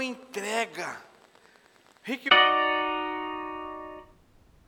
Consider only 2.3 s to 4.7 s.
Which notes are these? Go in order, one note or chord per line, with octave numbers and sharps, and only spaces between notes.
D#4 F#4 D5 D#5 F#5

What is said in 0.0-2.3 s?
entrega. Rick